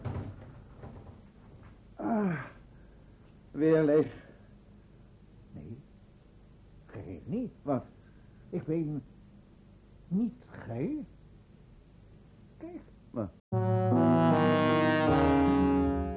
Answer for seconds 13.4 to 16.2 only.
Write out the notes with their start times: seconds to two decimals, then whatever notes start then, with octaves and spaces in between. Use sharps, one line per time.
13.53 A2 F#3
13.92 E3 B3
14.30 D#3 F#3
14.70 E4
15.08 D#2 C#3
15.48 F#3
15.87 C#2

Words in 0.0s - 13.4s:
Ah, weer leeg. Nee, gij niet. Wat? Ik ben niet gij. Kijk, Wat?